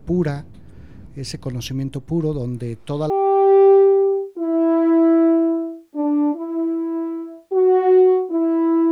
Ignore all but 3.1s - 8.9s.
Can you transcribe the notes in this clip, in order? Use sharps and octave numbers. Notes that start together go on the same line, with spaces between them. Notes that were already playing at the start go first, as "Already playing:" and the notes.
Already playing: G4
E4
D4
E4
F#4
E4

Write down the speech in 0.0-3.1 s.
pura, ese conocimiento puro donde todas